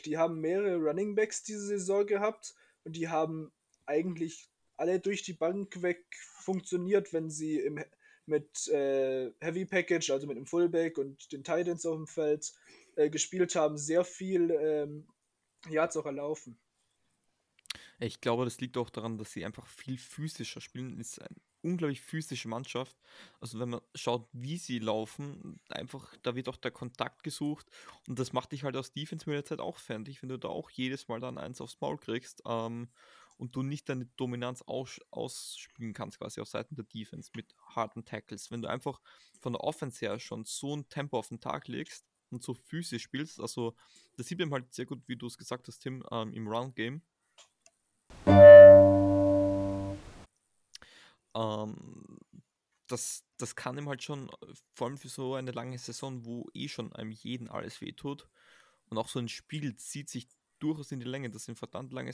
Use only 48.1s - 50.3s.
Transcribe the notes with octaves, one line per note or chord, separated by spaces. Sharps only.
G2 D4 D5 F5